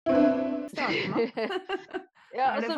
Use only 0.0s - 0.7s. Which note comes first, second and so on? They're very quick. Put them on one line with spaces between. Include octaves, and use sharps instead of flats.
E4 C4 B4 D4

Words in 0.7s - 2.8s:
starter man? Ja, er det altså,